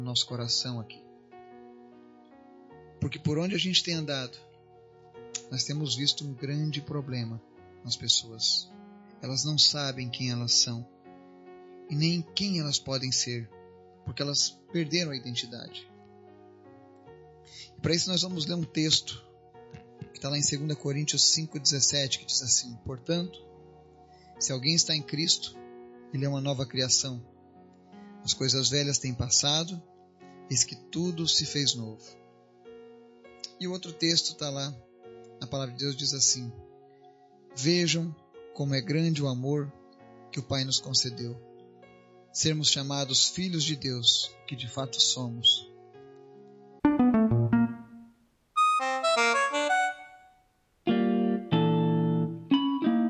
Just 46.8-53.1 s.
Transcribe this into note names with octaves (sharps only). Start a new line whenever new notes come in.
D4
B3
A3
A#2
A#3
D#6
C4
E5
A#3
C#5
D4
F#5
G3 A#3 F4
A#2 E3 D4 A4
C#4 B5
A#3 D#4 E4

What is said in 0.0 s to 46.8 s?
nosso coração aqui. Porque por onde a gente tem andado, nós temos visto um grande problema nas pessoas. Elas não sabem quem elas são e nem quem elas podem ser, porque elas perderam a identidade. Para isso nós vamos ler um texto está lá em 2 Coríntios 5,17, que diz assim: Portanto, se alguém está em Cristo, ele é uma nova criação. As coisas velhas têm passado, eis que tudo se fez novo. E o outro texto está lá, a palavra de Deus diz assim: Vejam como é grande o amor que o Pai nos concedeu. Sermos chamados filhos de Deus, que de fato somos.